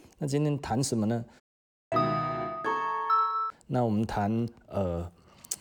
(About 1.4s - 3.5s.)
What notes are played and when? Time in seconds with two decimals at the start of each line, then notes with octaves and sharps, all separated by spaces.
1.92 C#2 B2 D#3 E5 D#6
2.65 A4 A#5 C#6 G#6
3.10 E6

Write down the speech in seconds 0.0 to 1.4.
那今天谈什么呢？